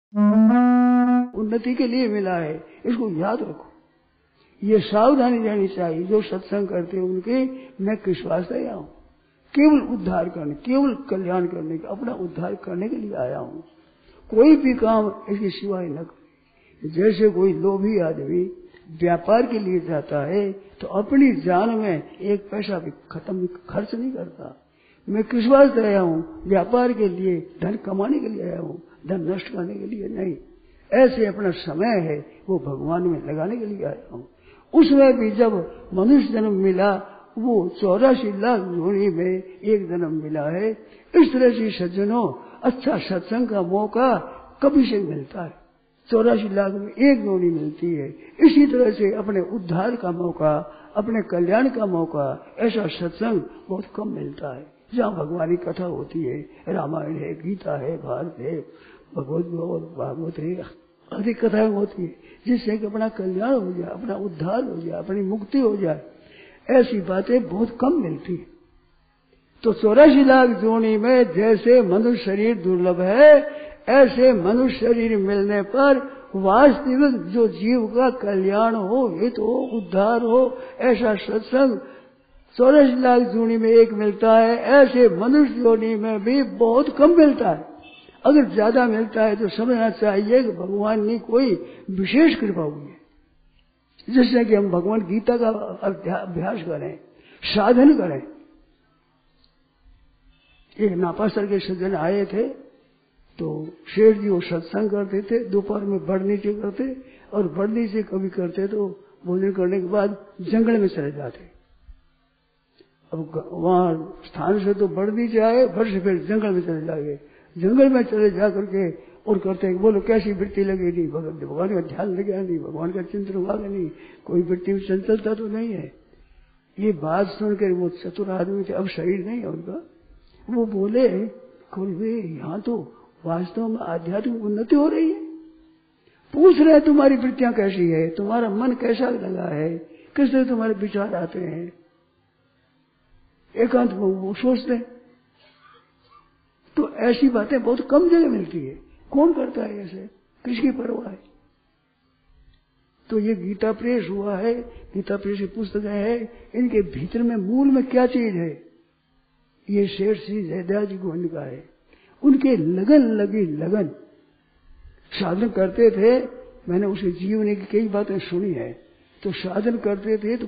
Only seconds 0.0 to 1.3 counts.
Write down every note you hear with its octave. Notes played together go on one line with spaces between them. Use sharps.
G#3
A3
B3
B3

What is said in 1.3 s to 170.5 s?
उन्नति के लिए मिला है, इसको याद रखो। ये सावधानी रहनी चाहिए, जो सत्संग करते हैं उनके, मैं किस वास्ते आया हूँ? केवल उद्धार करने, केवल कल्याण करने का, अपना उद्धार करने के लिए आया हूँ। कोई भी काम इसके सिवाय न करे। जैसे कोई लोभी आदमी व्यापार के लिए जाता है तो अपनी जान में एक पैसा भी खत्म खर्च नहीं करता। मैं किस वास्ते आया हूँ? व्यापार के लिए, धन कमाने के लिए आया हूँ, धन नष्ट करने के लिए नहीं। ऐसे अपना समय है, वो भगवान में लगाने के लिए आया हूँ। उसमें भी जब मनुष्य जन्म मिला, वो चौरासी लाख जोड़ी में एक जन्म मिला है। इस तरह से सज्जनों अच्छा सत्संग का मौका कभी से मिलता है। चौरासी लाख में एक जोड़ी मिलती है। इसी तरह से अपने उद्धार का मौका, अपने कल्याण का मौका, ऐसा सत्संग बहुत कम मिलता है। जहाँ भगवान कथा होती है, रामायण है, गीता है, भारत है, भगवत भागवत है, अधिक कथाएँ होती है, जिससे कि अपना कल्याण हो जाए, अपना उद्धार हो जाए, अपनी मुक्ति हो जाए। ऐसी बातें बहुत कम मिलती है। तो चौरासी लाख जोड़ी में जैसे मनुष्य शरीर दुर्लभ है ऐसे मनुष्य शरीर मिलने पर वास्तविक जो जीव का कल्याण हो, हित हो, उद्धार हो, ऐसा सत्संग चौरासी लाख जोड़ी में एक मिलता है, ऐसे मनुष्य जोड़ी में भी बहुत कम मिलता है। अगर ज़्यादा मिलता है तो समझना चाहिए कि भगवान ने कोई विशेष कृपा हुई है। जिससे कि हम भगवान गीता का अभ्यास करें, साधन करें। एक नापासर के सज्जन आए थे तो शेर जी वो सत्संग करते थे, दोपहर में बढ़ नीचे करते और बढ़ नीचे कभी करते तो भोजन करने के बाद जंगल में चले जाते। अब वहाँ स्थान से तो बढ़ नीचे आए बढ़ से फिर जंगल में चले जाएँगे जंगल में चले जा करके और करते हैं बोलो, कैसी वृत्ति लगी? नहीं, भगवान का ध्यान लगे नहीं, भगवान का चिंतन हुआ नहीं, कोई वृत्ति में चंचलता तो नहीं है। ये बात सुनकर वो चतुर आदमी थे, अब शरीर नहीं है उनका। वो बोले वे, यहाँ तो वास्तव में आध्यात्मिक उन्नति हो रही है। पूछ रहे हैं, तुम्हारी वृत्तियाँ कैसी है? तुम्हारा मन कैसा लगा है? किस तरह तुम्हारे विचार आते हैं? एकांत में वो सोचते तो ऐसी बातें बहुत कम जगह मिलती है। कौन करता है ऐसे? किसकी परवाह है? तो ये गीता प्रेस हुआ है गीता प्रेस की पुस्तक है, इनके भीतर में मूल में क्या चीज़ है? ये शेर श्री जयदया जी को इनका है। उनके लगन लगी लगन। साधन करते थे, मैंने उसे जीवन की कई बातें सुनी है। तो साधन करते थे तो